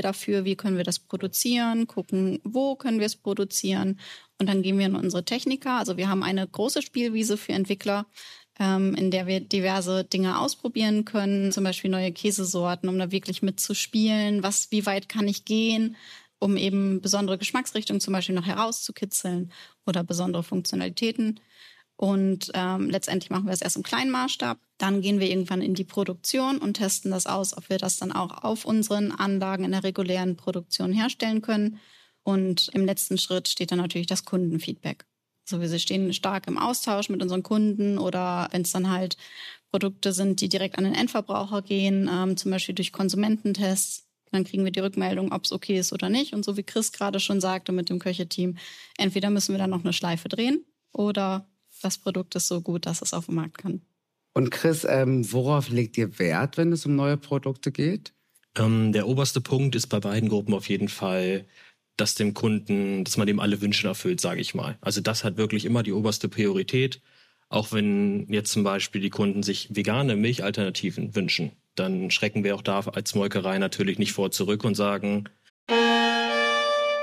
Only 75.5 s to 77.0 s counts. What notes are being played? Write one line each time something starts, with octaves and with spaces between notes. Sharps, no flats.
A#3 G#5
D5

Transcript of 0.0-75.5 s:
dafür? Wie können wir das produzieren? Gucken, wo können wir es produzieren? Und dann gehen wir in unsere Techniker. Also wir haben eine große Spielwiese für Entwickler, ähm, in der wir diverse Dinge ausprobieren können, zum Beispiel neue Käsesorten, um da wirklich mitzuspielen. Was, wie weit kann ich gehen? Um eben besondere Geschmacksrichtungen zum Beispiel noch herauszukitzeln oder besondere Funktionalitäten. Und ähm, letztendlich machen wir es erst im kleinen Maßstab. Dann gehen wir irgendwann in die Produktion und testen das aus, ob wir das dann auch auf unseren Anlagen in der regulären Produktion herstellen können. Und im letzten Schritt steht dann natürlich das Kundenfeedback. Also wir stehen stark im Austausch mit unseren Kunden oder wenn es dann halt Produkte sind, die direkt an den Endverbraucher gehen, ähm, zum Beispiel durch Konsumententests, dann kriegen wir die Rückmeldung, ob es okay ist oder nicht. Und so wie Chris gerade schon sagte mit dem Köcheteam, entweder müssen wir dann noch eine Schleife drehen oder das Produkt ist so gut, dass es auf den Markt kann. Und Chris, ähm, worauf legt ihr Wert, wenn es um neue Produkte geht? Ähm, der oberste Punkt ist bei beiden Gruppen auf jeden Fall, dass dem Kunden, dass man dem alle Wünsche erfüllt, sage ich mal. Also das hat wirklich immer die oberste Priorität. Auch wenn jetzt zum Beispiel die Kunden sich vegane Milchalternativen wünschen, dann schrecken wir auch da als Molkerei natürlich nicht vor zurück und sagen,